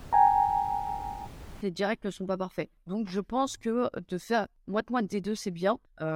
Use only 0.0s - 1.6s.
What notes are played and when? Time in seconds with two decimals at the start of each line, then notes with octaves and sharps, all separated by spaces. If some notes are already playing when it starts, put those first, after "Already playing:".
0.13 G5 G#5 A#5